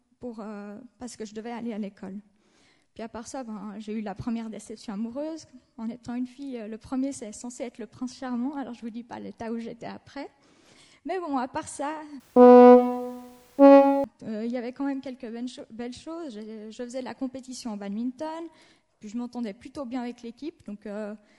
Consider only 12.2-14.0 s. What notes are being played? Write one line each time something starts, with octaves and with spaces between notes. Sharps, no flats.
B3
C#4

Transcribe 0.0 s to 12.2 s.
pour parce que je devais aller à l'école. Puis à part ça, ben, j'ai eu la première déception amoureuse. En étant une fille, euh, le premier, c'est censé être le prince charmant. Alors je vous dis pas l'état où j'étais après. Mais bon, à part ça,